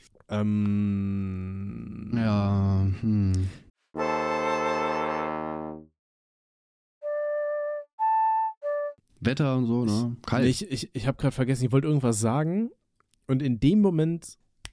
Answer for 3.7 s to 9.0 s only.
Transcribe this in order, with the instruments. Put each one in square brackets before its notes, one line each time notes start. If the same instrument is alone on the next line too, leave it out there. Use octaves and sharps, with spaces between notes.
[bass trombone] D#2 [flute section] A4 C5 A5
[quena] D5
A5
D5